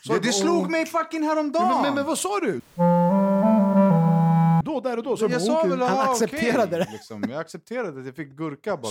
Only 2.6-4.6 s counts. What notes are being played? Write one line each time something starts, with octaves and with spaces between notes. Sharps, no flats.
F3
G3
A3
G3
G3
E3